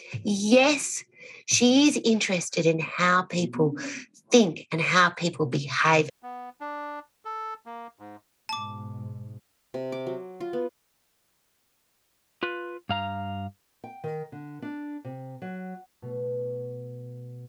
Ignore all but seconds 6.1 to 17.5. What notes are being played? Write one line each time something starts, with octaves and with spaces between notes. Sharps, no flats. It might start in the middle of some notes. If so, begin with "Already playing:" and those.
B3
D4
A4
A#3
G#2
G#2 B2 A5 D6
C3
D6
F#3
F4
B3
F4 B4
G2 F5 A#5
G5
D#3
D3
D4
C3
F#3
B2 A3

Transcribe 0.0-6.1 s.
Yes, she is interested in how people think and how people behave.